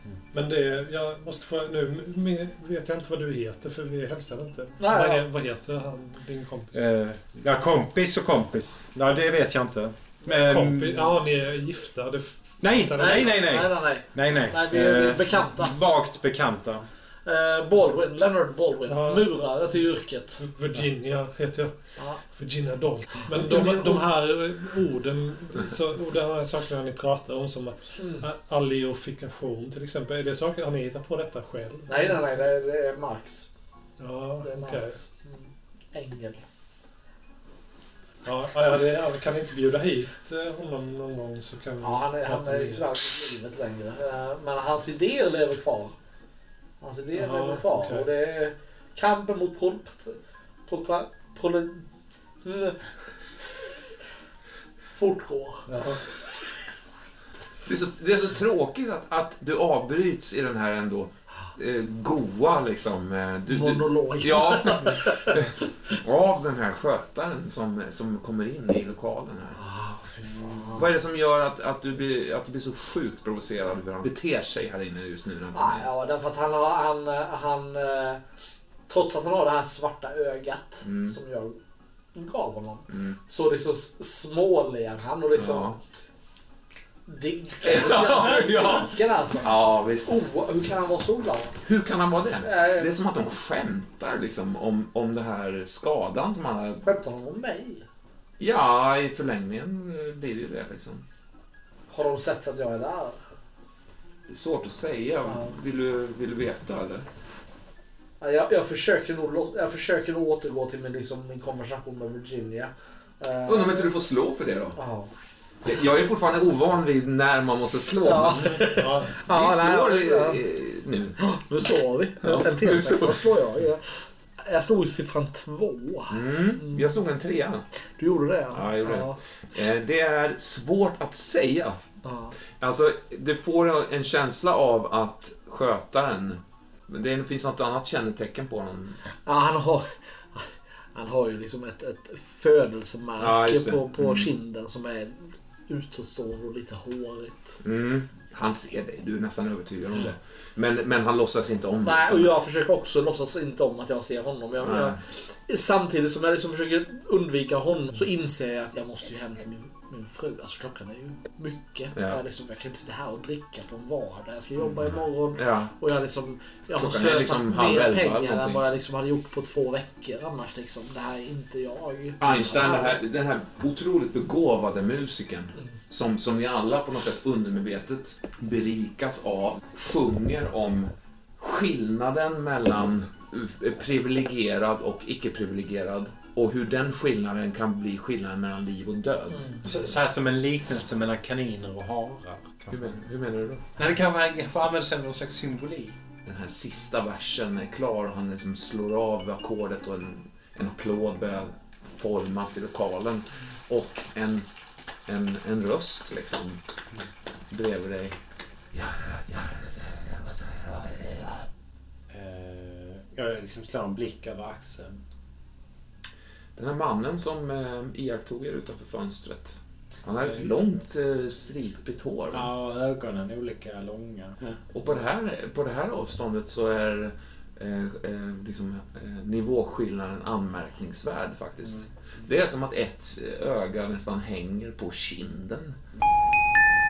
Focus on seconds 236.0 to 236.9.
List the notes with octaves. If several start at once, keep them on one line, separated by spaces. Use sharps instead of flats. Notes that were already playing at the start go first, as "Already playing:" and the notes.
G#5
D#7
A6